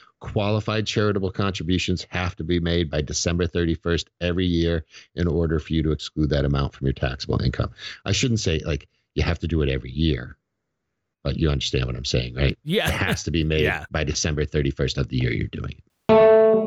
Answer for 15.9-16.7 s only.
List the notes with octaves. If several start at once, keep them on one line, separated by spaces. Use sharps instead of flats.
A3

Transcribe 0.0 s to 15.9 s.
Qualified charitable contributions have to be made by December 31st every year in order for you to exclude that amount from your taxable income. I shouldn't say like you have to do it every year, but you understand what I'm saying, right? Yeah. It has to be made Yeah. by December 31st of the year you're doing it.